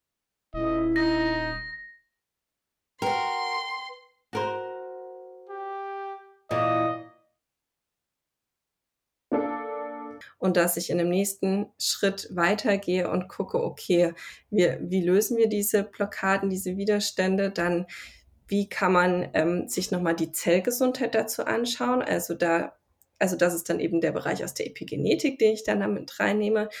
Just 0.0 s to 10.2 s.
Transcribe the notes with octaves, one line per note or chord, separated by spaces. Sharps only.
D#1 E4 D#5
D#4 A#6
F#4 A#4 B4 G5 C6
F#4 A#4 C5
G4
A#2 E3 D#5
A#3 D4 A4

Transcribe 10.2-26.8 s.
und dass ich in dem nächsten Schritt weitergehe und gucke, okay, wir, wie lösen wir diese Blockaden, diese Widerstände, dann wie kann man ähm, sich nochmal die Zellgesundheit dazu anschauen? Also da, also das ist dann eben der Bereich aus der Epigenetik, den ich dann damit reinnehme,